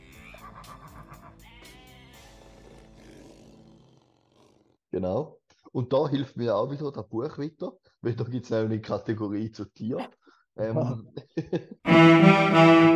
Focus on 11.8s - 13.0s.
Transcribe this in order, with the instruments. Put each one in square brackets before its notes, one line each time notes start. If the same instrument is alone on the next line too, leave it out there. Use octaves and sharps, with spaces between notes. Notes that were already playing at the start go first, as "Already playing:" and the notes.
[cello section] E3
G3
E3